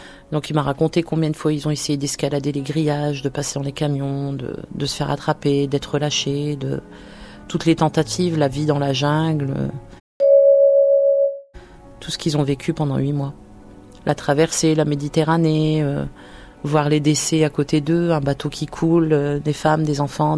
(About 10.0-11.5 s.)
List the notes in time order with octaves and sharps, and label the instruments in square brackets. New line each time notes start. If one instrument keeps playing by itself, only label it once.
[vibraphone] C#5 D#5